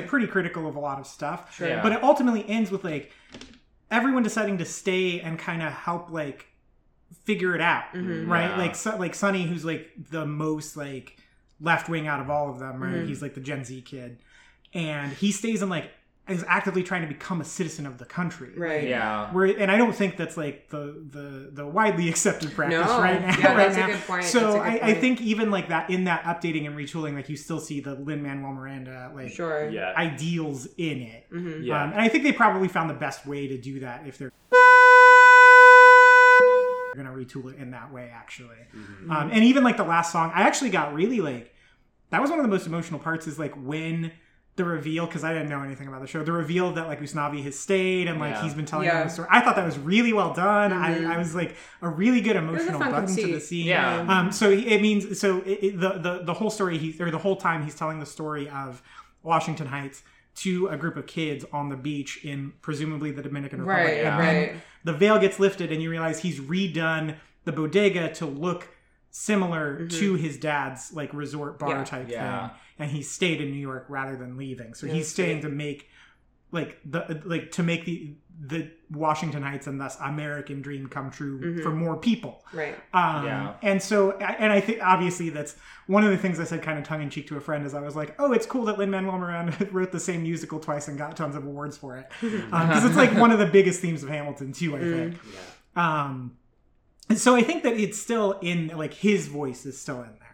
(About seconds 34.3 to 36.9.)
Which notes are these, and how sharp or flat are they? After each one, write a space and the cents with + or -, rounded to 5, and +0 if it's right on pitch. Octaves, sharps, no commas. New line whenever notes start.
B4 +20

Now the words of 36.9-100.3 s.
going to retool it in that way, actually. Mhm. Um, and even like the last song, I actually got really like that was one of the most emotional parts. Is like when the reveal because I didn't know anything about the show. The reveal that like Usnavi has stayed and like Yeah. he's been telling Yeah. the story. I thought that was really well done. Mhm. I, I was like a really good emotional fun button to the scene. Yeah. Um, so it means so it, it, the the the whole story he's or the whole time he's telling the story of Washington Heights to a group of kids on the beach in presumably the Dominican Republic. Right. And Right. then the veil gets lifted, and you realize he's redone the bodega to look similar Mhm. to his dad's like resort bar Yeah. type Yeah. thing. And he stayed in New York rather than leaving. So Yeah, he's staying great. to make like the like to make the the Washington Heights and thus American dream come true Mhm. for more people. Right. Um, Yeah. And so, and I think obviously that's one of the things I said kind of tongue in cheek to a friend is I was like, oh, it's cool that Lin Manuel Miranda wrote the same musical twice and got tons of awards for it. Because it's like one of the biggest themes of Hamilton, too, I think. Yeah. Um, and so I think that it's still in, like, his voice is still in there.